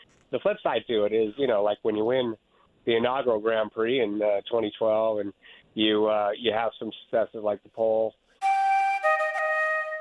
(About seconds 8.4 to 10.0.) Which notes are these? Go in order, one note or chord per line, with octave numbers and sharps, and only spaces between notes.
G5
D#5
D#5
G5
D#5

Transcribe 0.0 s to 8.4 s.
the flip side to it is, you know, like when you win the inaugural Grand Prix in uh, 2012, and you uh, you have some successes like the pole,